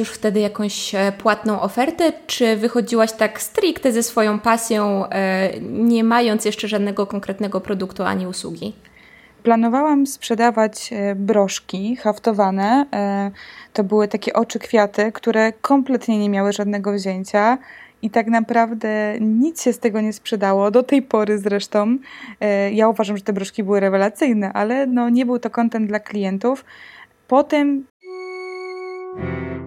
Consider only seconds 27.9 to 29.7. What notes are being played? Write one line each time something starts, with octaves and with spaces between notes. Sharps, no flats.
F#4 C#7
F2 C3 E3